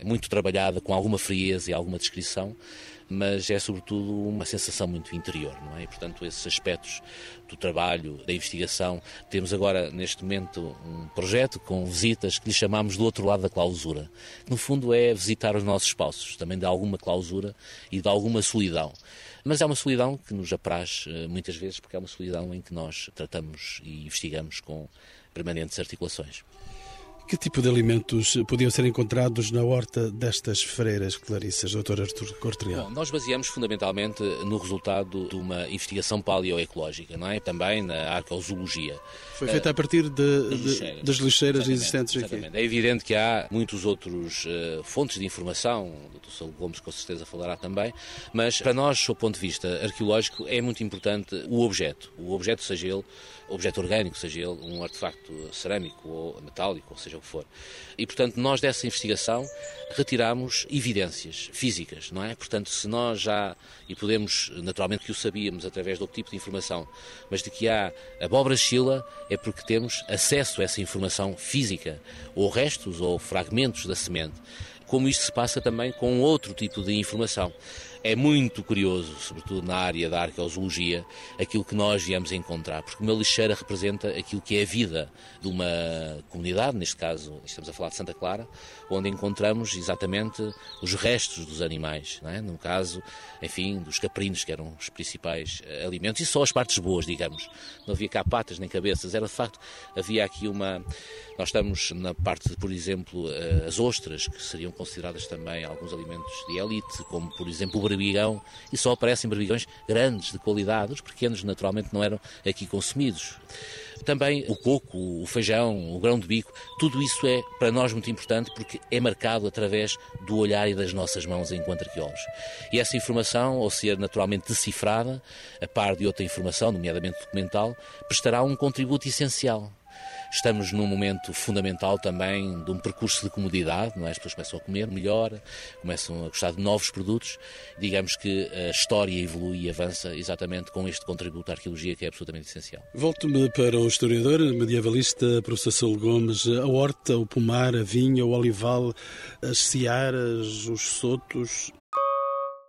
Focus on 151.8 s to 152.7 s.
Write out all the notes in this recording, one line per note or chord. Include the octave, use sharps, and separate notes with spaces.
C#5 C#6 D#6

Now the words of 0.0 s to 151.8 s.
muito trabalhada, com alguma frieza e alguma descrição, mas é sobretudo uma sensação muito interior, não é? E, portanto, esses aspectos do trabalho, da investigação. Temos agora, neste momento, um projeto com visitas que lhe chamamos do outro lado da clausura. No fundo, é visitar os nossos espaços, também de alguma clausura e de alguma solidão. Mas é uma solidão que nos apraz eh, muitas vezes, porque é uma solidão em que nós tratamos e investigamos com permanentes articulações. Que tipo de alimentos podiam ser encontrados na horta destas freiras clarissas, Dr. Artur Cortrial? Bom, nós baseamos fundamentalmente no resultado de uma investigação paleoecológica, não é? Também na arqueozoologia. Foi feita a partir de, das lixeiras, das lixeiras existentes exatamente. aqui. É evidente que há muitos outros uh, fontes de informação, o Dr. Saúl Gomes com certeza falará também, mas para nós, do ponto de vista arqueológico, é muito importante o objeto. O objeto, seja ele objeto orgânico, seja ele um artefacto cerâmico ou metálico, ou seja o que for. E, portanto, nós dessa investigação retiramos evidências físicas, não é? Portanto, se nós já, e podemos, naturalmente que o sabíamos através do tipo de informação, mas de que há abóbora chila, é porque temos acesso a essa informação física, ou restos ou fragmentos da semente como isto se passa também com outro tipo de informação. É muito curioso, sobretudo na área da arqueologia, aquilo que nós viemos encontrar, porque uma lixeira representa aquilo que é a vida de uma comunidade, neste caso estamos a falar de Santa Clara, onde encontramos exatamente os restos dos animais, é? no caso, enfim, dos caprinos, que eram os principais uh, alimentos, e só as partes boas, digamos. Não havia cá patas nem cabeças, era de facto, havia aqui uma. Nós estamos na parte, por exemplo, uh, as ostras, que seriam consideradas também alguns alimentos de elite, como por exemplo o berbigão, e só aparecem berbigões grandes, de qualidade, os pequenos naturalmente não eram aqui consumidos. Também o coco, o feijão, o grão de bico, tudo isso é para nós muito importante porque é marcado através do olhar e das nossas mãos enquanto arqueólogos. E essa informação, ao ser naturalmente decifrada, a par de outra informação, nomeadamente documental, prestará um contributo essencial Estamos num momento fundamental também de um percurso de comodidade, não é? As pessoas começam a comer melhor, começam a gostar de novos produtos. Digamos que a história evolui e avança exatamente com este contributo à arqueologia que é absolutamente essencial. Volto-me para o historiador medievalista professor Saúl Gomes. A horta, o pomar, a vinha, o olival, as searas, os sotos